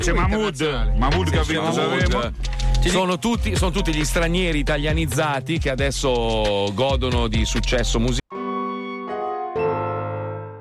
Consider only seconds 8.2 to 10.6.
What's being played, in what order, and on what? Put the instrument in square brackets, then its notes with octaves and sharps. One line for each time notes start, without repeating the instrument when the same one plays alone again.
[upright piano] G3 B3 [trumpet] C#6
[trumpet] F4 [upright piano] G#4 D#5 F#5
[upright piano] G#1 E7 [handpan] A4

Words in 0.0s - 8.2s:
Beh, c'è Mahmood. Mahmood che ha vinto. Sono tutti, sono tutti gli stranieri italianizzati che adesso godono di successo Ma non è